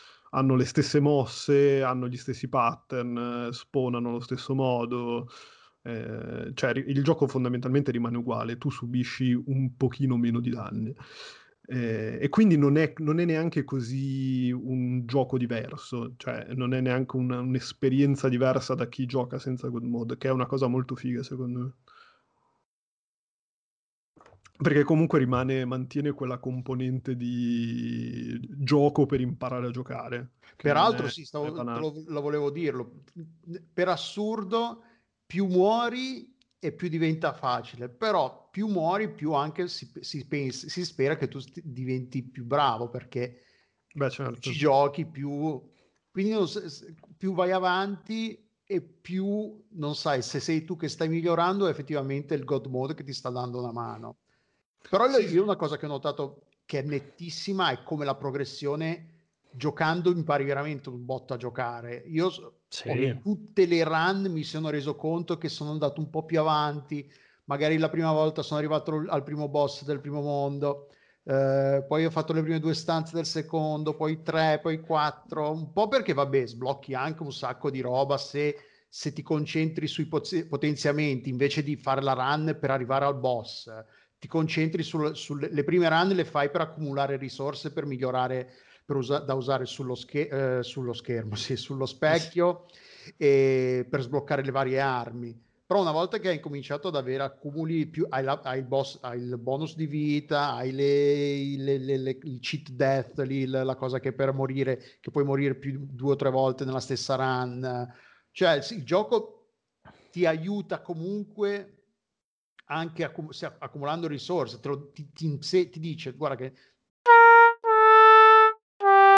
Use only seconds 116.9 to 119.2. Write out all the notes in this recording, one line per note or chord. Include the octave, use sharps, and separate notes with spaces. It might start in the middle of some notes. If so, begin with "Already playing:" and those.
A#4
A4
G4